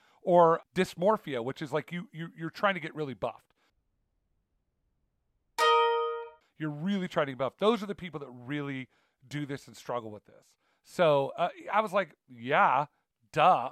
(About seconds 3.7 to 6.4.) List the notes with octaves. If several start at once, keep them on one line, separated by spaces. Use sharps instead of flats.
A#4 D#5